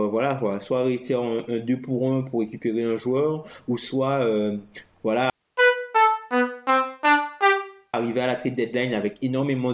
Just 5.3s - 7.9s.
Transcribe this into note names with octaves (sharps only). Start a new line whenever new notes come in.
B4
A4
B3
C4
D4
G4